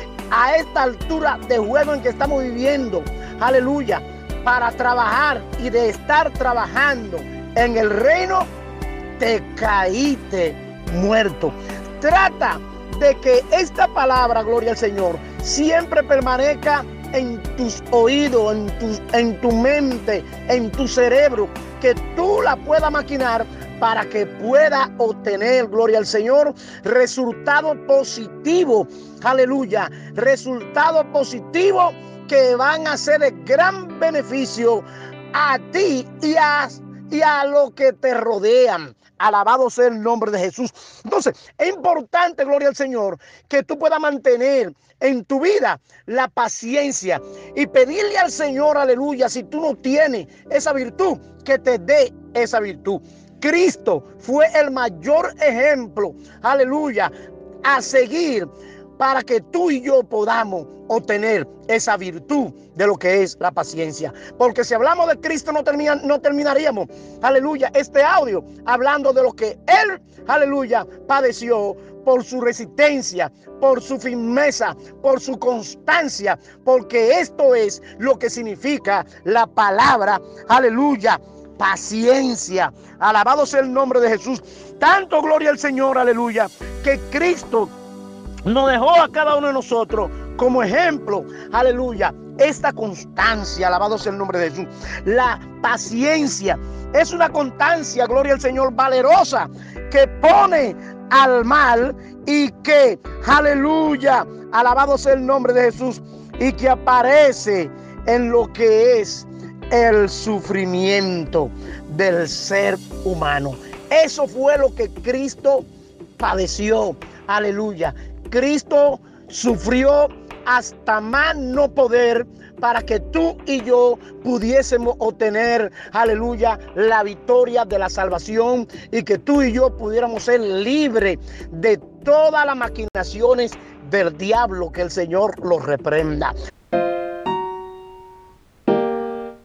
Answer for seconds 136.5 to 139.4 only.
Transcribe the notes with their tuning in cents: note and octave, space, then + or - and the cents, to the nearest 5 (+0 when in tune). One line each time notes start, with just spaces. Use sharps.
F4 -15 C5 +0 D#5 +0
F#4 +20 A#5 +0
A#3 +0 G4 +0 D#5 -45